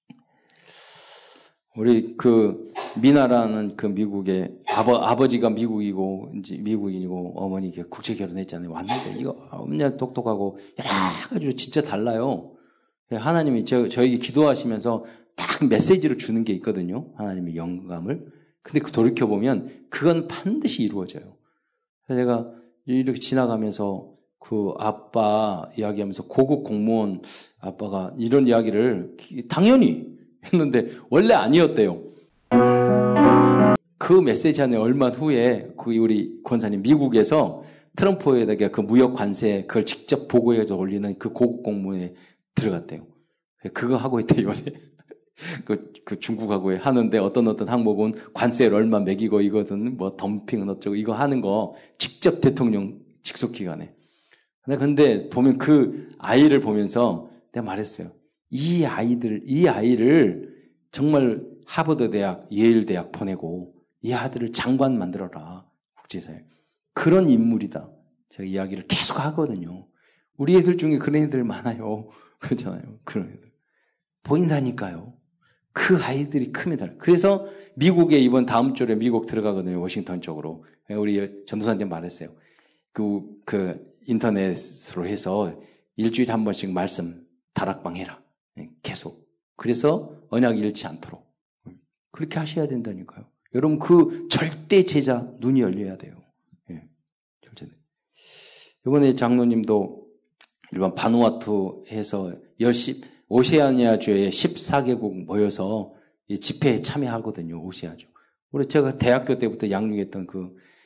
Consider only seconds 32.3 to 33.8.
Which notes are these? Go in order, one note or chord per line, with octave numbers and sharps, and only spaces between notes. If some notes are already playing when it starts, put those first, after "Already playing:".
B2 B3
G#3
D4
B2 C4
G#3